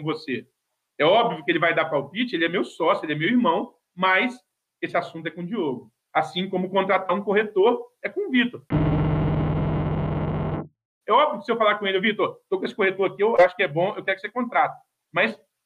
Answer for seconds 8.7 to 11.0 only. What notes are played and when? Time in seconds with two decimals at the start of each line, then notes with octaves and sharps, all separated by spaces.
8.72 F#1 C2 D#3 D4